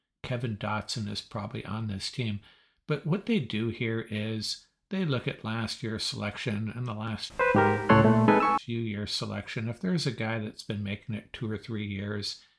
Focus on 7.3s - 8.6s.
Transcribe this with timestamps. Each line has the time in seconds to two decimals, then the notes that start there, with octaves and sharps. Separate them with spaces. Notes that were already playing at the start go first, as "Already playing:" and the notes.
7.39 B4 C5
7.55 G#2 G4 A#4
7.89 C#2 A2 A4 C#5 C6 F#6
8.04 A#2 A3
8.28 G#3 C4 D#4 A4 B4 G#5
8.40 G#5 C#6 E6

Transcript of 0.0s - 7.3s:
Kevin Dotson is probably on this team. But what they do here is they look at last year's selection and the last